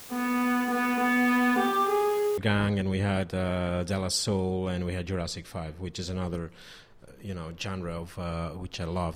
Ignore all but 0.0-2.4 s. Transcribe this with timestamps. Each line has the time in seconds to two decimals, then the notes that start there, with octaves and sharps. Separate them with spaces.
0.12 B3
0.71 B3
1.01 B3
1.60 G4
1.89 G#4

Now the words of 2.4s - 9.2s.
Gang, and we had uh, De La Soul, and we had Jurassic Five, which is another, uh, you know, genre of uh, which I love.